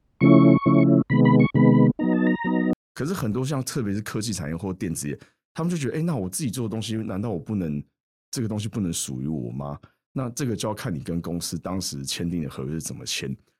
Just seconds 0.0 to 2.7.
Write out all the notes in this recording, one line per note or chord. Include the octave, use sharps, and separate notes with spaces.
C#3 F3 A3 C#4 E4 C#6
C#3 F3 A3 C#4 E4
C3 D#3 G#3 B3 B5
B5
C#6
C3 D#3 G#3 B3 B5
F#3 B3 D#4 A#5
A5
A#5
F#3 B3 D#4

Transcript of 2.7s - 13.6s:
可是很多像特别是科技产业或电子业。他们就觉得，哎，那我自己做的东西，难道我不能这个东西不能属于我吗？那这个就要看你跟公司当时签订的合约是怎么签。